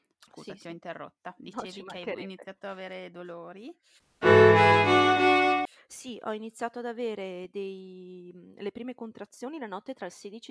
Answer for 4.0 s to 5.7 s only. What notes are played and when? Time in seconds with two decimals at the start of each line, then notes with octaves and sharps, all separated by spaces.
4.23 G#2 E3 F#4 A4
4.55 E4 G#4
4.86 D4 F#4
5.19 D4 F#4